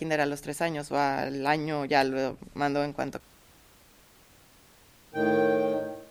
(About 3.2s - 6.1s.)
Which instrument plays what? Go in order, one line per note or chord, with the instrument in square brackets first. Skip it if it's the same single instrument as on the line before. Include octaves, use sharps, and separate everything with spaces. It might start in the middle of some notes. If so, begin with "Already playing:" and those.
[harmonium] A2 D#3 G5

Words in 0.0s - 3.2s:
kinder a los tres años o al año ya lo mandó en cuanto